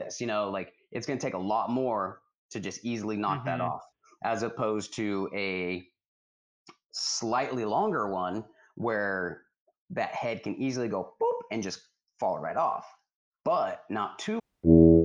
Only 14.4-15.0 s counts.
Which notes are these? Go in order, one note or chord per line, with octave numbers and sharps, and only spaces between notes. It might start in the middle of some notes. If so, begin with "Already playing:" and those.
E2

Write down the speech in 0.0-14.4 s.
this. You know, like it's going to take a lot more to just easily knock mm-hmm. that off, as opposed to a slightly longer one where that head can easily go boop and just fall right off. But not too